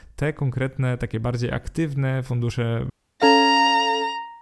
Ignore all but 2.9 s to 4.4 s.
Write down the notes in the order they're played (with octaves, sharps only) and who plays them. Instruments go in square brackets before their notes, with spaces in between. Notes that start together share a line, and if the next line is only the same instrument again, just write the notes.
[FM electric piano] C#4 A4 F5 [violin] A#5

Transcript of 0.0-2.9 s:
te konkretne, takie bardziej aktywne fundusze,